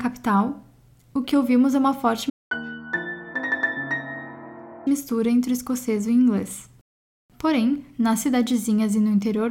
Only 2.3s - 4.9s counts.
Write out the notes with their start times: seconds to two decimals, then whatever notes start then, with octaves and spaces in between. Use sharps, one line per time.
2.51 D#2 F#6
2.93 F3 A6
3.35 C4 A6
3.43 A#6
3.52 A6
3.63 A6
3.77 C#3
3.91 A#6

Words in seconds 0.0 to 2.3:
capital, o que ouvimos é uma forte